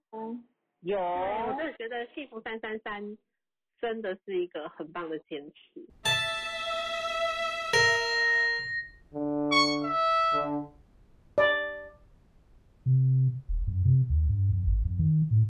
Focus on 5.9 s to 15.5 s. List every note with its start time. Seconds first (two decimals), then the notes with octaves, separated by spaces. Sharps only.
6.06 E5 A5
7.73 A#4 A#6
9.14 D3
9.52 C#6
9.84 E5
10.32 D3
11.38 D5
12.86 C3
13.49 D#1
13.67 F#2
13.85 C3
14.10 D#2
14.29 G2
14.51 F2
14.66 G#1
14.85 F2
14.99 D#3
15.31 A2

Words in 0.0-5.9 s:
嗯，有，我真的觉得幸福三三三真的是一个很棒的坚持。